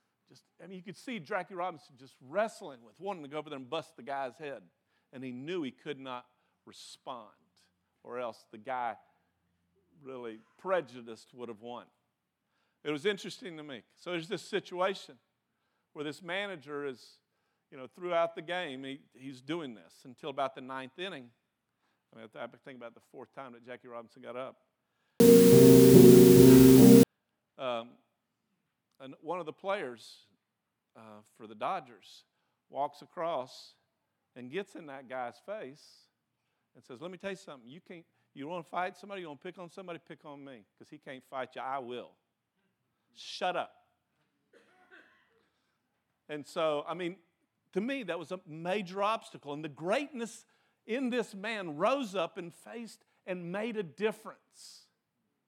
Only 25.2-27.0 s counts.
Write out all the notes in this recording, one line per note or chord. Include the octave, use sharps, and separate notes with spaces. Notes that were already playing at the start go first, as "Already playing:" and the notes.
Already playing: C3 F#3 A#3 F#4 A#4
C3
F#3 A#3 F#4 A#4
C3
G3 A#3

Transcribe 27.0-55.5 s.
Um, and one of the players uh, for the Dodgers walks across and gets in that guy's face and says, Let me tell you something. You can't, you want to fight somebody? You want to pick on somebody? Pick on me because he can't fight you. I will. Shut up. And so, I mean, to me, that was a major obstacle. And the greatness in this man rose up and faced and made a difference.